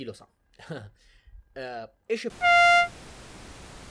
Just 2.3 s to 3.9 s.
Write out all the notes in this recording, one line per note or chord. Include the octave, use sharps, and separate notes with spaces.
F5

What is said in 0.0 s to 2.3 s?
lo sa. Eh, esce